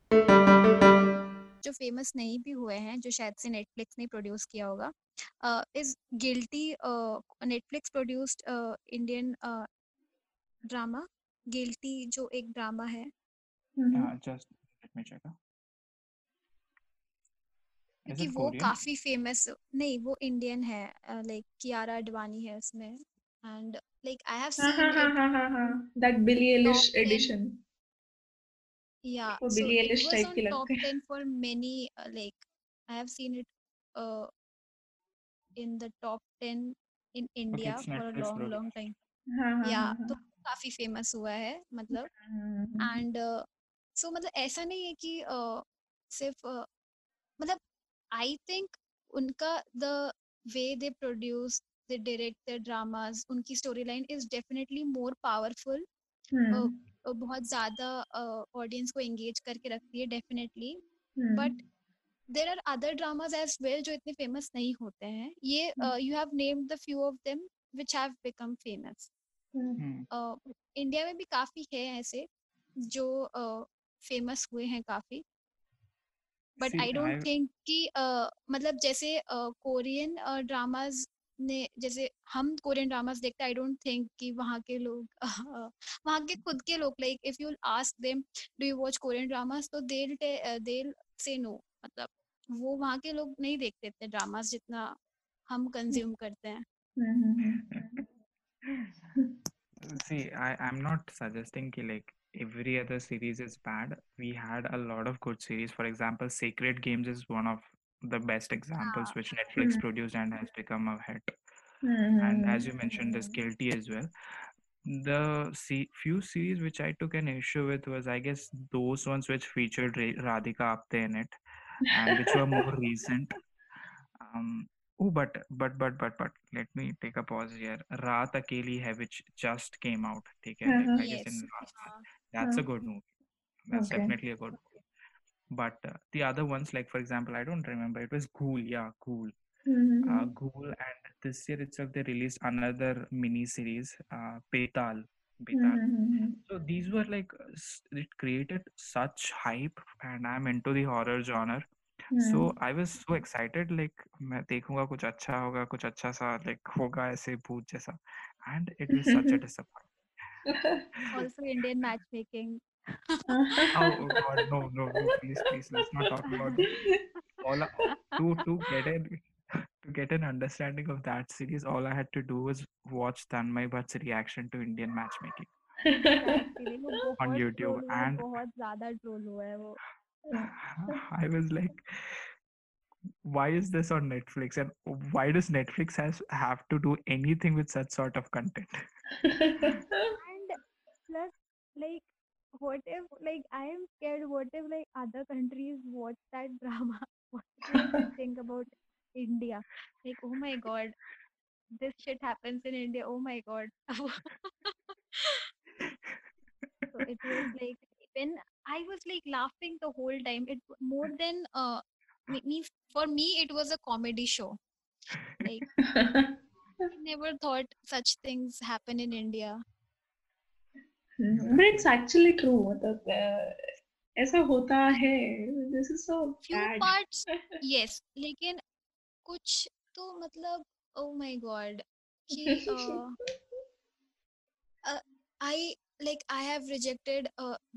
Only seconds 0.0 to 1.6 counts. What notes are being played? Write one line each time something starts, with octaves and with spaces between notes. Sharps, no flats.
A3
G3
G3
A3
G3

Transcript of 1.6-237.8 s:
जो famous नहीं भी हुए हैं जो शायद से नेटफ्लिक्स ने प्रोड्यूस किया होगा is Guilty Netflix produced Indian drama Guilty जो एक ड्रामा है Mhm. uh, just let me check uh. is क्योंकि वो काफ़ी फ़ेमस नहीं वो इंडियन है लाइक कियारा अडवाणी है उसमें and like I have seen that Billie Eilish edition या वो बिली एलिश टाइप की लगती है। For many like I have seen it in the top 10 in India for a long long time या तो काफ़ी फ़ेमस हुआ है मतलब। एंड सो uh, मतलब ऐसा नहीं है कि uh, सिर्फ़ uh, मतलब आई थिंक उनका the way they produce they direct the dramas उनकी story line is definitely more powerful बहुत ज़्यादा ऑडियंस uh, को एंगेज करके रखती है definitely. But there are other dramas as well जो इतने फ़ेमस नहीं होते हैं. ये you have named the few of them which have become famous. India में भी काफ़ी है ऐसे जो फ़ेमस uh, हुए हैं काफ़ी. बट आई डोंट थिंक कि uh, मतलब जैसे कोरियन ड्रामाज ने जैसे हम कोरियन ड्रामास देखते आई डोंट थिंक कि वहाँ के लोग वहाँ के खुद के लोग like if you ask them do you watch Korean dramas तो देल देल से नो मतलब वो वहाँ के लोग नहीं देखते इतने ड्रामास जितना हम कंज्यूम करते हैं। Hmm. See, I, I'm not suggesting ki like every other series is bad. We had a lot of good series. For example, Sacred Games is one of the best examples Ah. which Netflix Hmm. produced and has become a hit. Hmm. And as you mentioned, there's Guilty as well. The se- few series which I took an issue with was, I guess, those ones which featured Ra- Radhika Apte in it and which were more recent. Um, Oh, but but but but but let me take a pause here. Raat Akeli Hai, which just came out. Take care. Uh-huh. I last uh-huh. That's uh-huh. a good movie. That's okay. definitely a good movie. But uh, the other ones, like for example, I don't remember. It was Ghoul. Yeah, Ghoul. Mm-hmm. Uh, Ghoul. And this year itself, they released another mini series, uh, Petal. Mm-hmm. So these were like it created such hype, and I'm into the horror genre. So Hmm. I was so excited, like मैं देखूँगा कुछ अच्छा होगा, कुछ अच्छा सा like होगा ऐसे भूत जैसा, and it was such a disappointment. Also Indian matchmaking. Oh, oh God, no, no, no, please, please, let's not talk about that. All to to get an to get an understanding of that series, all I had to do was watch Tanmay Bhatt's reaction to Indian matchmaking on YouTube, है and बहुत ज़्यादा troll हुआ है वो I was like, why is this on Netflix, and why does Netflix has have to do anything with such sort of content? and plus like what if like I am scared what if like other countries watch that drama? What do they think about India? Like oh my god this shit happens in India. Oh my god. So it was like when I was like laughing the whole time it more than uh me- means for me it was a comedy show like I never thought such things happen in India Hmm. But it's actually true. मतलब uh, ऐसा होता है. This is so few bad. parts yes लेकिन कुछ तो मतलब oh my god कि uh, uh, I like I have rejected uh,